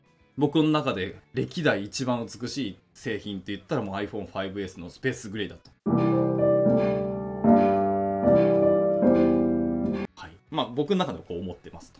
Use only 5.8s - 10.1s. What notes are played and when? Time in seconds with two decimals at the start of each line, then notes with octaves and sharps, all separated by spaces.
5.86 C2 C3 E3 G3 G4
6.12 C5
6.38 D5
6.65 D2 C3 G3
7.44 G2 G3
8.23 C2 C3 E3 G3 D5
8.62 D5
9.02 E2 E3 G3 C5
9.84 G3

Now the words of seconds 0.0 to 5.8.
僕の中で歴代一番美しい製品って言ったらもう iPhone5S のスペースグレーだと。